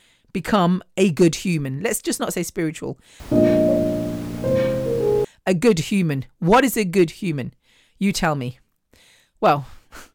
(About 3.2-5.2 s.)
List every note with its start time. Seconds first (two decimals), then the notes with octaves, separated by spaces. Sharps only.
3.31 A#2 F3 G#3 B3 D4 D#5
3.50 D#5
3.68 C#5
4.43 C3 E3 G#3 C5
4.86 A#4
5.00 G#4